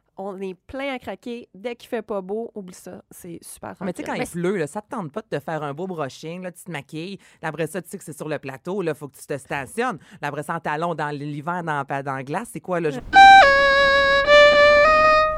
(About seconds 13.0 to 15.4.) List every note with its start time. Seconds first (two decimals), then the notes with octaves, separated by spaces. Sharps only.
13.15 G5
13.44 C#5
14.28 D5
14.56 D5
14.85 D#5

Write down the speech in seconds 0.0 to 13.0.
on est plein à craquer. Dès qu'il fait pas beau, oublie ça. C'est super Mais tu sais, quand il pleut, là, ça te tente pas de te faire un beau brushing, là, tu te maquilles. Là, après ça, tu sais que c'est sur le plateau, là, faut que tu te stationnes. Là, après ça, en talon dans l'hiver, dans, dans la glace, c'est quoi, là, je